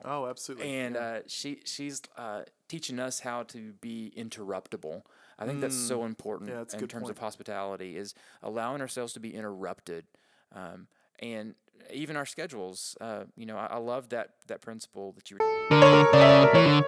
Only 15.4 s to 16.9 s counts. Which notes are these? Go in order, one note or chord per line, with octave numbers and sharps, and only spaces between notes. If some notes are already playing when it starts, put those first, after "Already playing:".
Already playing: A4
D3 A#4
C#5
A#4
C#3 D5
E5
D5
A#4
E3 C#5
D3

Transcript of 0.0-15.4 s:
Oh, absolutely. And uh, she she's uh, teaching us how to be interruptible. I think that's so important Mm. Yeah, that's in terms point. of hospitality is allowing ourselves to be interrupted. Um, and even our schedules, uh, you know, I, I love that that principle that you were